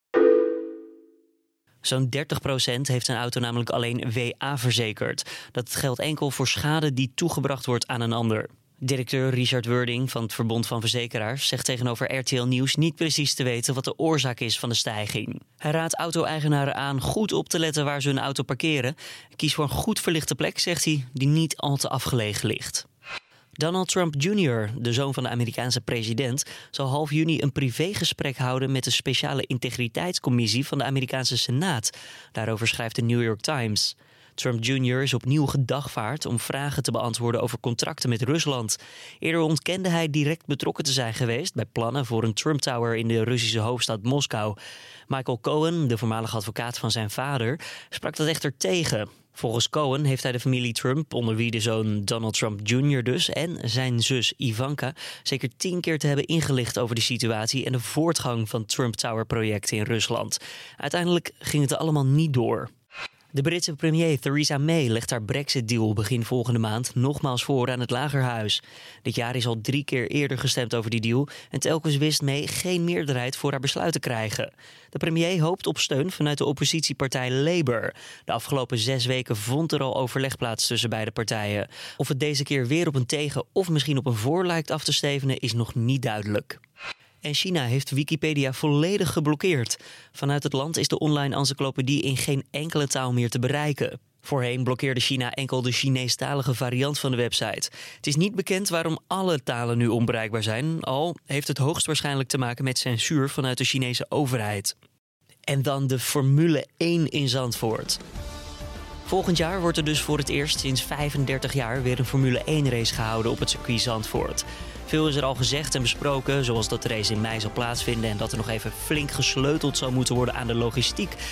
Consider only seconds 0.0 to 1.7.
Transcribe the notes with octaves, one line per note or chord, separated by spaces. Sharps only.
C#4 E4 F4 G#4 A4 B4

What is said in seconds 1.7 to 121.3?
Zo'n 30% heeft een auto namelijk alleen WA verzekerd. Dat geldt enkel voor schade die toegebracht wordt aan een ander. Directeur Richard Wording van het Verbond van Verzekeraars zegt tegenover RTL Nieuws niet precies te weten wat de oorzaak is van de stijging. Hij raadt auto-eigenaren aan goed op te letten waar ze hun auto parkeren. Kies voor een goed verlichte plek, zegt hij, die niet al te afgelegen ligt. Donald Trump Jr., de zoon van de Amerikaanse president, zal half juni een privégesprek houden met de speciale integriteitscommissie van de Amerikaanse Senaat. Daarover schrijft de New York Times. Trump Jr. is opnieuw gedagvaard om vragen te beantwoorden over contracten met Rusland. Eerder ontkende hij direct betrokken te zijn geweest bij plannen voor een Trump Tower in de Russische hoofdstad Moskou. Michael Cohen, de voormalige advocaat van zijn vader, sprak dat echter tegen. Volgens Cohen heeft hij de familie Trump, onder wie de zoon Donald Trump Jr. dus, en zijn zus Ivanka, zeker tien keer te hebben ingelicht over de situatie en de voortgang van Trump Tower-projecten in Rusland. Uiteindelijk ging het allemaal niet door. De Britse premier Theresa May legt haar Brexit-deal begin volgende maand nogmaals voor aan het Lagerhuis. Dit jaar is al drie keer eerder gestemd over die deal en telkens wist May geen meerderheid voor haar besluit te krijgen. De premier hoopt op steun vanuit de oppositiepartij Labour. De afgelopen zes weken vond er al overleg plaats tussen beide partijen. Of het deze keer weer op een tegen of misschien op een voor lijkt af te stevenen is nog niet duidelijk. En China heeft Wikipedia volledig geblokkeerd. Vanuit het land is de online encyclopedie in geen enkele taal meer te bereiken. Voorheen blokkeerde China enkel de Chineestalige variant van de website. Het is niet bekend waarom alle talen nu onbereikbaar zijn, al heeft het hoogstwaarschijnlijk te maken met censuur vanuit de Chinese overheid. En dan de Formule 1 in Zandvoort. Volgend jaar wordt er dus voor het eerst sinds 35 jaar weer een Formule 1 race gehouden op het circuit Zandvoort. Veel is er al gezegd en besproken, zoals dat de race in mei zal plaatsvinden en dat er nog even flink gesleuteld zal moeten worden aan de logistiek